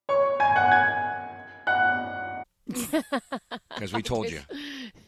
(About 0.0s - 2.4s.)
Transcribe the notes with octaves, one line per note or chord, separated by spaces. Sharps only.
C#5 C#6
G#5 G#6
F#5 F#6
G#5 G#6
F#5 F#6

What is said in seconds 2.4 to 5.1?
Because we told you.